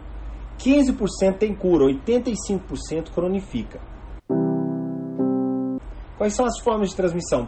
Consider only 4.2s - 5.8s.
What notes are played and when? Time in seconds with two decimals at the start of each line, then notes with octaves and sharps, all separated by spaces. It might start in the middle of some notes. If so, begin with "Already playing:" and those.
4.29 C3 E3 G3
5.18 C3 G3 C4